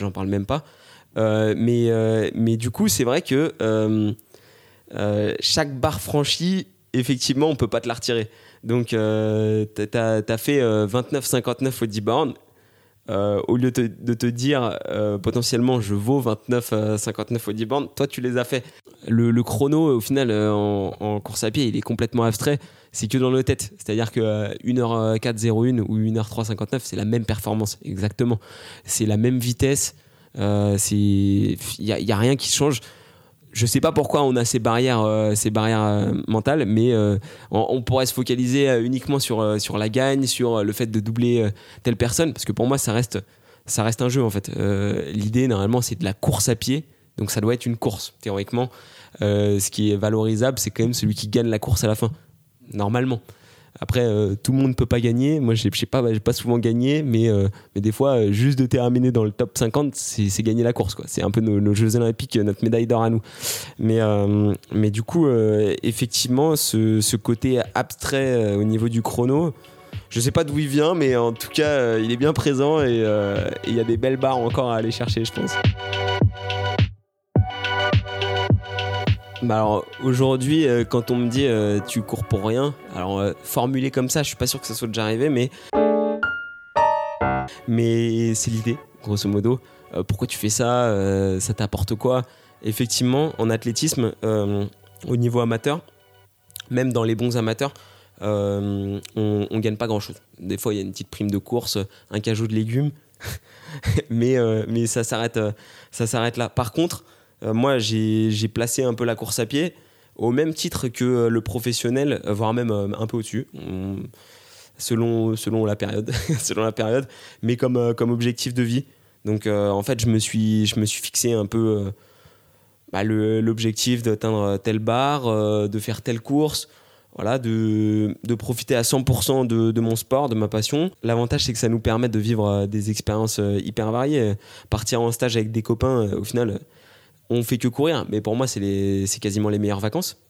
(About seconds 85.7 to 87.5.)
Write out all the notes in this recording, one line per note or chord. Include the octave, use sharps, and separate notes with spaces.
A3 D4 G#4
F6
D5 D#5 A5 A#5
C2